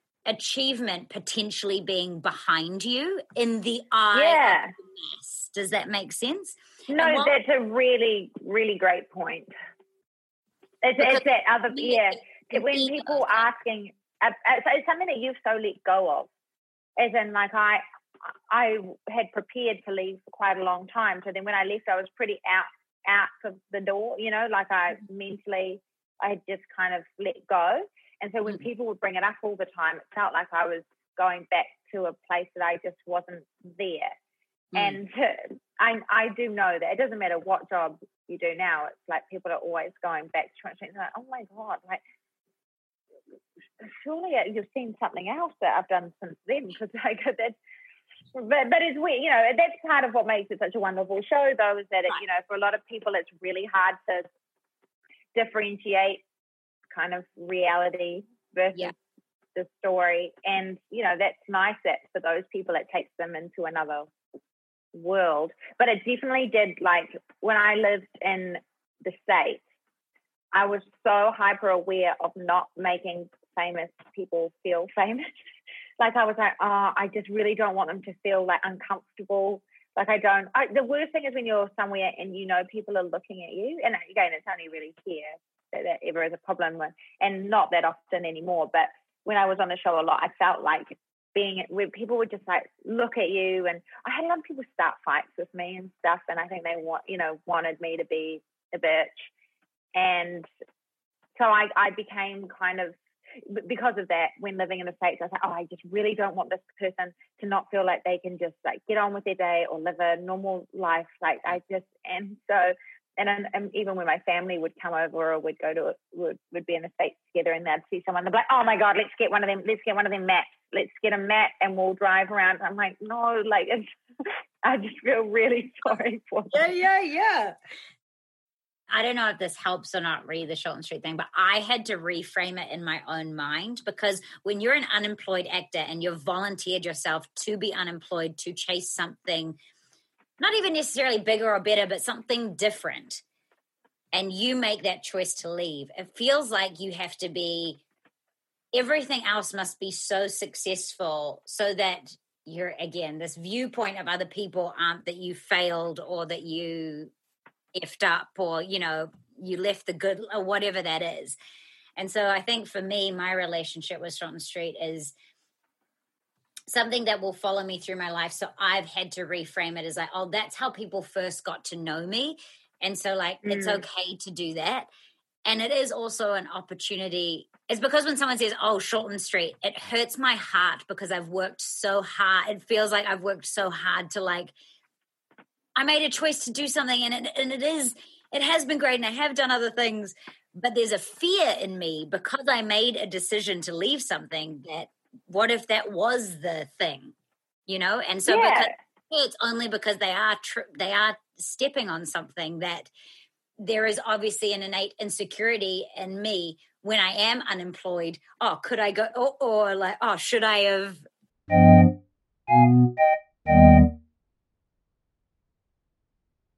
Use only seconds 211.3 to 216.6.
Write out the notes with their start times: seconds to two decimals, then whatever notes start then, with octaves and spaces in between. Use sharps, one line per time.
211.50 G2 F3 B3 D#5 G5
212.49 B2 B3 F5 G#5
212.98 D#5 G5
213.48 D#2 D#3 G3 B3 D#5 G5